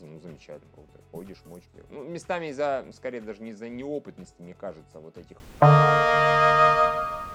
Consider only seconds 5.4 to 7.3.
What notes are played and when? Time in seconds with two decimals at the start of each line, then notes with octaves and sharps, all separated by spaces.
5.62 D3 A#3 D#5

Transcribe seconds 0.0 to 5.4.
ну, замечательно, круто. Ходишь, мочки. Ну, местами из-за, скорее, даже не из-за неопытности, мне кажется, вот этих...